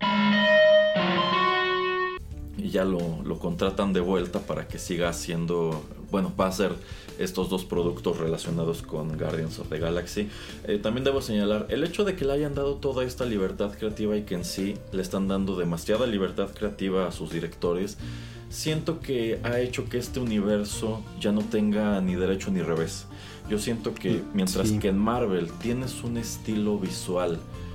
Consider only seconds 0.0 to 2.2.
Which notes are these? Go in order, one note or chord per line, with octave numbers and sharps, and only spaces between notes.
G#3 B5
D#5
F#3 F4
C6
F#4